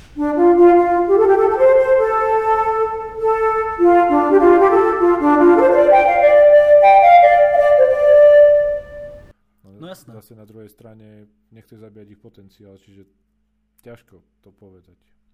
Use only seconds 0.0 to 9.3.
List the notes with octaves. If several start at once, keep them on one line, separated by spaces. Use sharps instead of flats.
D4
F4
F4
F4
G4
A4
G4
A4
A4
C5
C5
A4
A4
F4
D4
G4
F4
G4
A4
F4
D4
F4
A4
C5
C5
D5
G5
F5
D5
D5
G5
F5
D5
F5
D5
C5
D5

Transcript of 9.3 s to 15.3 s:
No, no jasné. Zase na druhej strane nechceš zabíjať ich potenciál, čiže ťažko to povedať.